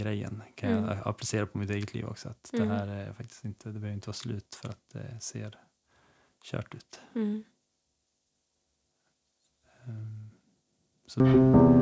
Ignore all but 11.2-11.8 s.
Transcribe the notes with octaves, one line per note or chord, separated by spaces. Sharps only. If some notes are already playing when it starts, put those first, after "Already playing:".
Already playing: C3
C3
E2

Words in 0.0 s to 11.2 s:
grejen kan Mm. jag applicera på mitt eget liv också. Att Mm. det här är faktiskt inte, det behöver inte vara slut för att det ser kört ut. Mm. Ehm, Så